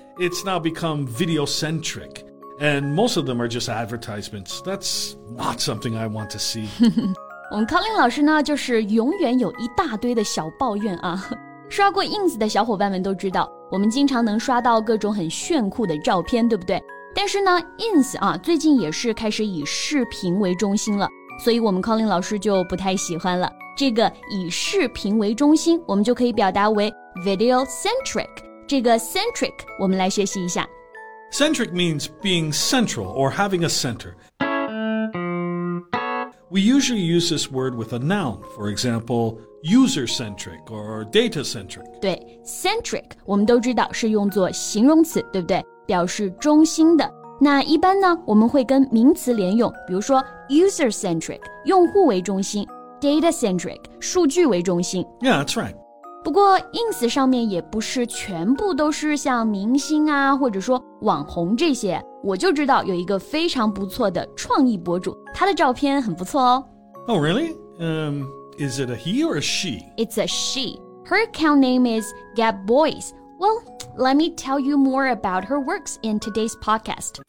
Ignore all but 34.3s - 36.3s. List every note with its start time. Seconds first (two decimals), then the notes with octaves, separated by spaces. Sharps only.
34.41 C#4 E4 A4 C#5
34.68 A3
35.15 F3
35.94 B3 A4 C#5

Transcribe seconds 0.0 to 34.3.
it's now become video centric. And most of them are just advertisements. That's not something I want to see. 我们 Colin 老师呢，就是永远有一大堆的小抱怨啊。刷过 Ins 的小伙伴们都知道，我们经常能刷到各种很炫酷的照片，对不对？但是呢，Ins 啊，最近也是开始以视频为中心了。所以我们 Colin 老师就不太喜欢了。这个以视频为中心，我们就可以表达为 video centric。这个 centric，我们来学习一下。Centric means being central or having a center.